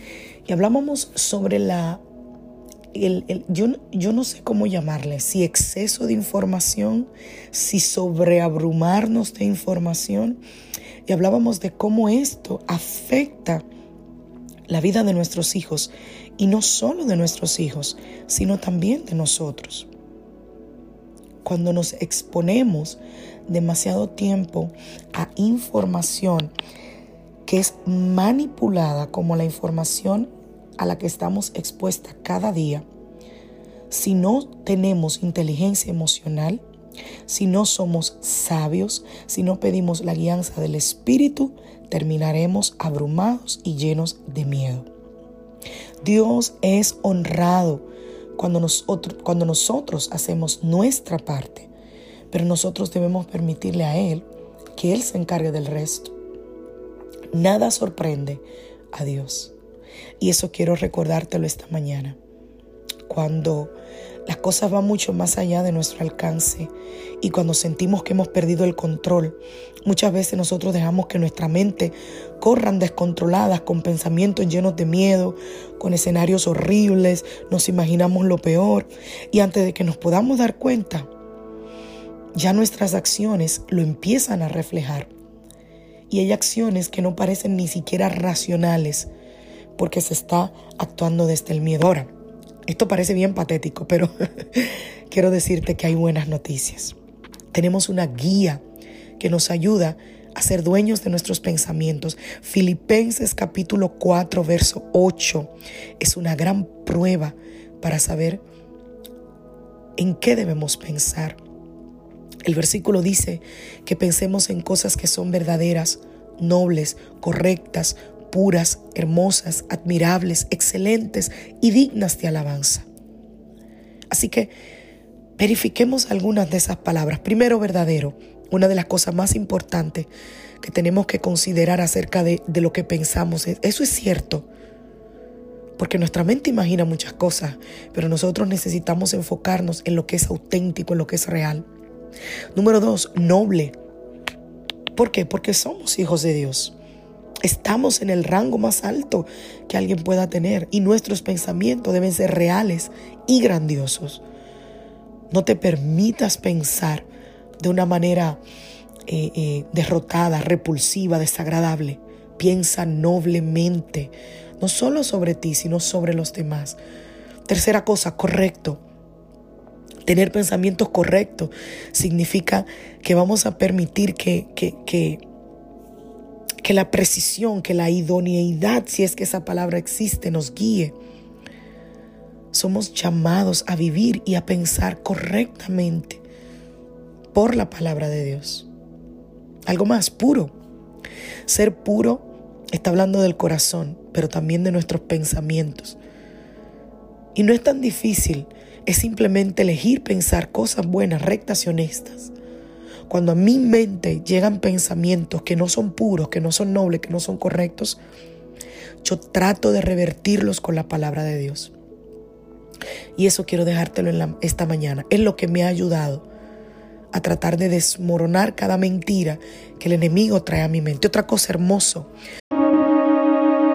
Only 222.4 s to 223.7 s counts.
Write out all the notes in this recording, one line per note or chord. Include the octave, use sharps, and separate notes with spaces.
C#4 D#4
C#4 D#4